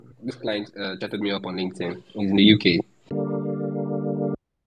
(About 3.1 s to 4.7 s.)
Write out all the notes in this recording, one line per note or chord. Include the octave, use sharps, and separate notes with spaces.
D3 G3 A#3